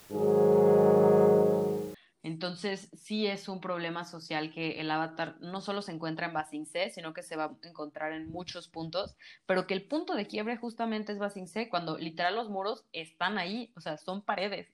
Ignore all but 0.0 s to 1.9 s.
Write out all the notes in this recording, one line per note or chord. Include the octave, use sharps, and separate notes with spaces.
G#2 D#3 F#3 G#4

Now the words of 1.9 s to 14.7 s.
Entonces, sí es un problema social que el avatar no solo se encuentra en Basing C, sino que se va a encontrar en muchos puntos, pero que el punto de quiebre justamente es Basing C, cuando literal los muros están ahí, o sea, son paredes,